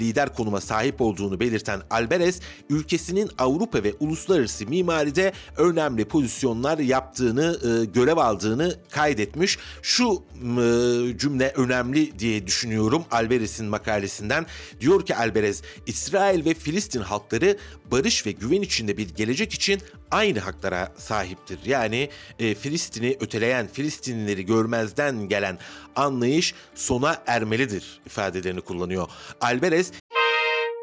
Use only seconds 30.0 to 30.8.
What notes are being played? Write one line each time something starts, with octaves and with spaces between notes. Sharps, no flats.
A#4 C5 D#5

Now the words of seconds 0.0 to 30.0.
lider konuma sahip olduğunu belirten Alvarez, ülkesinin Avrupa ve uluslararası mimaride önemli pozisyonlar yaptığını, e, görev aldığını kaydetmiş. Şu e, cümle önemli diye düşünüyorum Alvarez'in makalesinden. Diyor ki Alvarez, İsrail ve Filistin halkları barış ve güven içinde bir gelecek için aynı haklara sahiptir. Yani e, Filistin'i öteleyen, Filistinlileri görmezden gelen anlayış sona ermelidir ifadelerini kullanıyor. Alvarez,